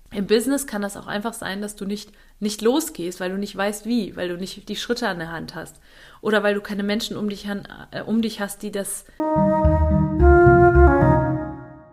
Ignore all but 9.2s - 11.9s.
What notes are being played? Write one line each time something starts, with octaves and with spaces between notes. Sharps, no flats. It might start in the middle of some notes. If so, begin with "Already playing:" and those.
Already playing: D#4
D#3 G3
D#2
D#3 G3
C#2 F4
C3 F3 A#3
C#2 F4
C#4
C3 F3 A#3 D#4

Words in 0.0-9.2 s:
Im Business kann das auch einfach sein, dass du nicht, nicht losgehst, weil du nicht weißt wie, weil du nicht die Schritte an der Hand hast. Oder weil du keine Menschen um dich, äh, um dich hast, die das,